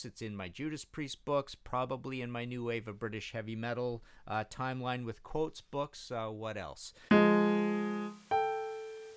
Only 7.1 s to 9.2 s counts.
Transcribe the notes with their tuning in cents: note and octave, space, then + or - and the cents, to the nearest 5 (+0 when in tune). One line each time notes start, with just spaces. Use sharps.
F3 +5 G#3 +0
A4 +0 G5 +0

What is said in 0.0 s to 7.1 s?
It's in my Judas Priest books, probably in my New Wave of British Heavy Metal uh, timeline with quotes books. Uh, what else?